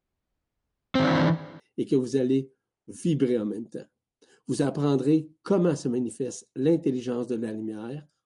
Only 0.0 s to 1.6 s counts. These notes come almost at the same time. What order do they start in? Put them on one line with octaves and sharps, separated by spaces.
C4 D#3 D4 E3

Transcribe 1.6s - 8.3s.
et que vous allez vibrer en même temps. Vous apprendrez comment se manifeste l'intelligence de la lumière